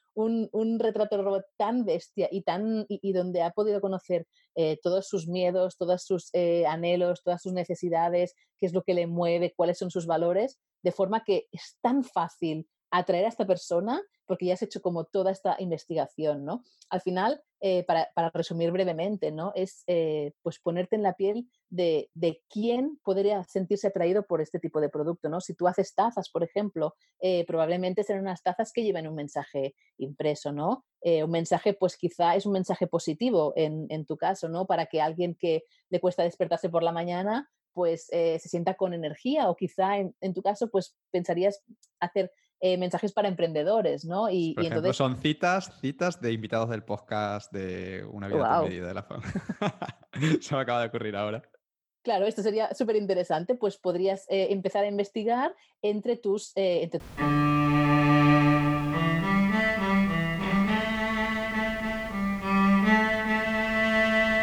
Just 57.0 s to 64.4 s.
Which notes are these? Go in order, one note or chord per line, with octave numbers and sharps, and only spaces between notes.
D3
E3
G3
A3
G3
E3
G3
A3
A3
A3
G3
G3
A3
A3